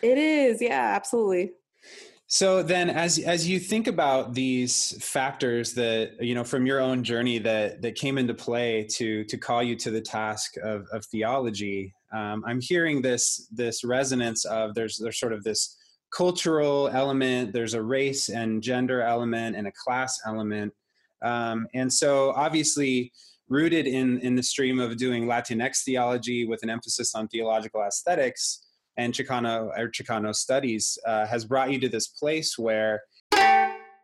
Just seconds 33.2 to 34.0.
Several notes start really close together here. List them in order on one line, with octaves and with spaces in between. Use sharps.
G#4 G4 A3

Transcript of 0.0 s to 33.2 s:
It is. Yeah, absolutely. So then as as you think about these factors that you know from your own journey that that came into play to to call you to the task of, of theology, um, I'm hearing this this resonance of there's there's sort of this cultural element, there's a race and gender element, and a class element. Um, and so, obviously, rooted in, in the stream of doing Latinx theology with an emphasis on theological aesthetics and Chicano or Chicano studies uh, has brought you to this place where